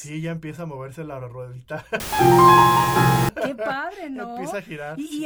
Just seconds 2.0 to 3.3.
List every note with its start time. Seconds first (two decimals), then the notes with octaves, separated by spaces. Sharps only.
2.12 G#5
2.19 C2 A#2 F3 G5
2.31 A#5
2.39 C6
2.48 G#5
2.57 A#5
2.76 A#5
2.96 C2 A#2 F3 G#5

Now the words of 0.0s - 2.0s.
Sí, ya empieza a moverse la ruedita.